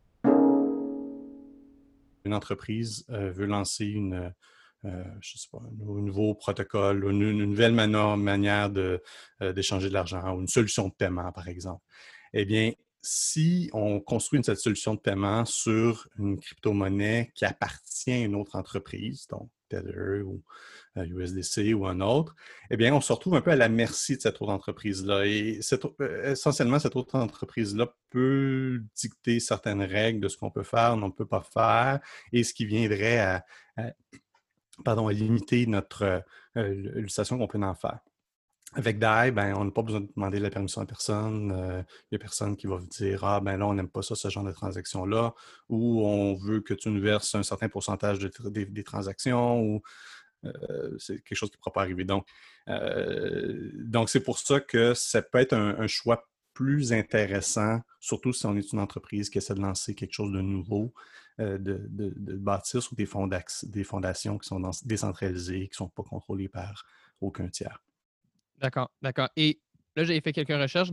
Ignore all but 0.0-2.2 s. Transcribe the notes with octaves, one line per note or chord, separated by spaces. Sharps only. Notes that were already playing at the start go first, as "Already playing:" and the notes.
A#3 B3 C#4 D#4 G#4 A4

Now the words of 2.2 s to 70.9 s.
une entreprise euh, veut lancer une, je sais pas, un nouveau protocole, une, nouvelle manière d'échanger de, l'argent ou une solution de paiement, par exemple, eh bien, si on construit cette solution de paiement sur une crypto-monnaie qui appartient à une autre entreprise, donc Tether ou USDC ou un autre, eh bien, on se retrouve un peu à la merci de cette autre entreprise-là. Et euh, essentiellement, cette autre entreprise-là peut dicter certaines règles de ce qu'on peut faire, on ne peut pas faire, et ce qui viendrait à, pardon, à limiter notre euh, l'utilisation qu'on peut en faire. Avec DAI, ben, on n'a pas besoin de demander la permission à personne. Euh, il n'y a personne qui va vous dire Ah, ben là, on n'aime pas ça, ce genre de transaction-là, ou on veut que tu nous verses un certain pourcentage des, transactions, ou euh, c'est quelque chose qui ne pourra pas arriver. Donc, donc c'est pour ça que ça peut être un, choix plus intéressant, surtout si on est une entreprise qui essaie de lancer quelque chose de nouveau, de, de, bâtir sur des, des fondations qui sont décentralisées, qui ne sont pas contrôlées par aucun tiers. D'accord, d'accord. Et là, j'ai fait quelques recherches.